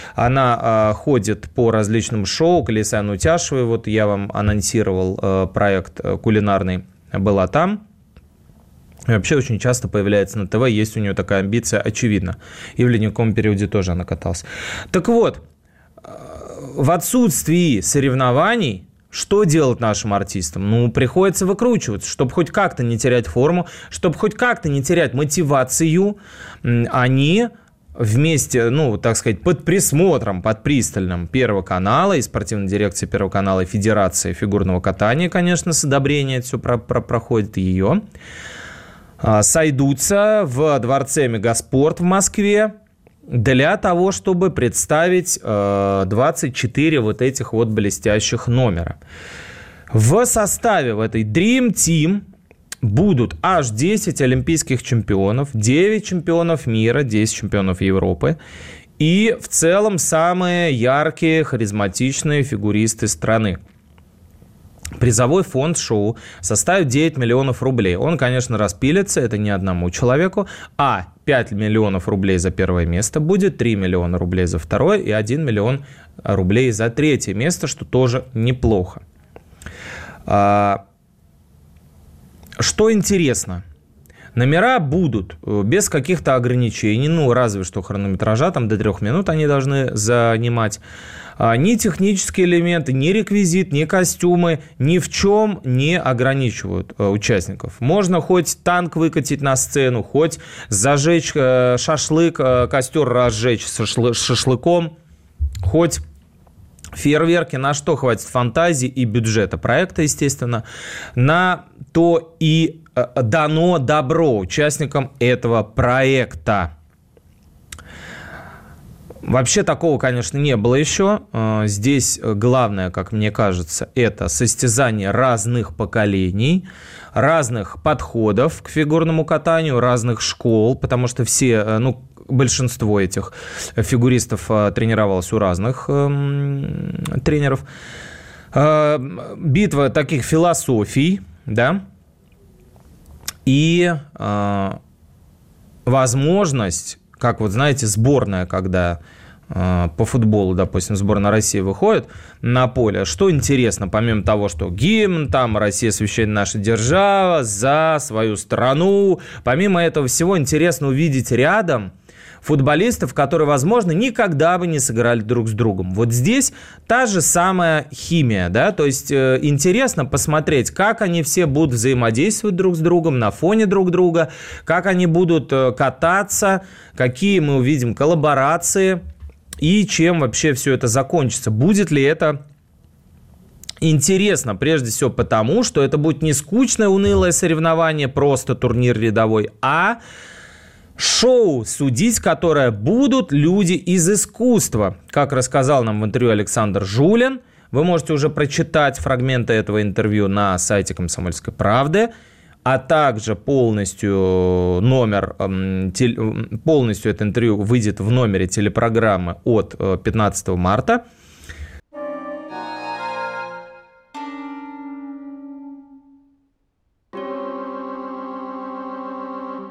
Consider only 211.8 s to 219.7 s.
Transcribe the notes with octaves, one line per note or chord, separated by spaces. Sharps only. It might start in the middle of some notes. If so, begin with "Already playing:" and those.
F#2 C4 C#4 D#4 D5
A#2 F3 F#4 G#5 A#5
C5 F6
C#4 D4 A#4
G3 C4 C#4 F4 G4 C#5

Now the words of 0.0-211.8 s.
Она э, ходит по различным шоу, Колеса Нутяшевой, вот я вам анонсировал э, проект кулинарный, была там. И вообще очень часто появляется на ТВ, есть у нее такая амбиция, очевидно. И в ледниковом периоде тоже она каталась. Так вот, в отсутствии соревнований что делать нашим артистам? Ну, приходится выкручиваться, чтобы хоть как-то не терять форму, чтобы хоть как-то не терять мотивацию. Они вместе, ну, так сказать, под присмотром, под пристальным Первого канала и спортивной дирекции Первого канала и Федерации фигурного катания, конечно, с одобрения все про про проходит ее, а, сойдутся в дворце Мегаспорт в Москве для того, чтобы представить 24 э, вот этих вот блестящих номера. В составе в этой Dream Team будут аж 10 олимпийских чемпионов, 9 чемпионов мира, 10 чемпионов Европы и в целом самые яркие, харизматичные фигуристы страны. Призовой фонд шоу составит 9 миллионов рублей. Он, конечно, распилится, это не одному человеку, а 5 миллионов рублей за первое место будет, 3 миллиона рублей за второе и 1 миллион рублей за третье место, что тоже неплохо. А, что интересно– Номера будут э, без каких-то ограничений, ну, разве что хронометража, там до трех минут они должны занимать. А, ни технические элементы, ни реквизит, ни костюмы ни в чем не ограничивают э, участников. Можно хоть танк выкатить на сцену, хоть зажечь э, шашлык, костер разжечь шашлыком, хоть фейерверки, на что хватит фантазии и бюджета проекта, естественно, на то и дано добро участникам этого проекта. Вообще такого, конечно, не было еще. Э, здесь главное, как мне кажется, это состязание разных поколений, разных подходов к фигурному катанию, разных школ, потому что все, э, ну, большинство этих фигуристов тренировалось у разных эм, тренеров. Битва таких философий, да, и э, возможность, как вот знаете, сборная, когда э, по футболу, допустим, сборная России выходит на поле. Что интересно, помимо того, что гимн, там Россия священная наша держава, за свою страну, помимо этого всего интересно увидеть рядом– футболистов, которые, возможно, никогда бы не сыграли друг с другом. Вот здесь та же самая химия, да, то есть э, интересно посмотреть, как они все будут взаимодействовать друг с другом на фоне друг друга, как они будут э, кататься, какие мы увидим коллаборации и чем вообще все это закончится. Будет ли это интересно, прежде всего потому, что это будет не скучное, унылое соревнование, просто турнир рядовой, а шоу, судить которое будут люди из искусства. Как рассказал нам в интервью Александр Жулин, вы можете уже прочитать фрагменты этого интервью на сайте «Комсомольской правды», а также полностью номер, полностью это интервью выйдет в номере телепрограммы от 15 э, марта.